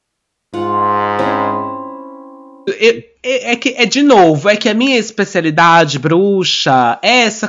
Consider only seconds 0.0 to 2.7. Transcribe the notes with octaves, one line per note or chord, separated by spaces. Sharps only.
G#2 F4 F5 F#5
C4 C#4 E4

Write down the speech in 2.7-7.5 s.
eu- é, é que é de novo, é que a minha especialidade, bruxa, é essa